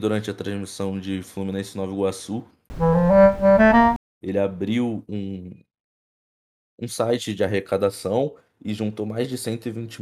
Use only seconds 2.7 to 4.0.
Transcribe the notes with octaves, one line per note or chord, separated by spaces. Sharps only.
E3
F3
G3
G3
A3
A#3